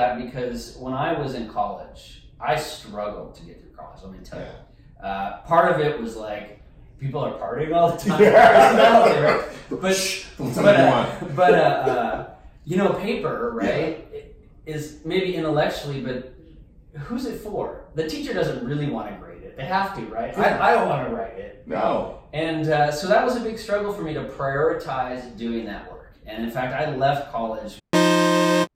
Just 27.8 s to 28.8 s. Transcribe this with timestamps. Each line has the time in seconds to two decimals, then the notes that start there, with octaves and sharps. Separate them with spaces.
27.93 F3 D#4 C5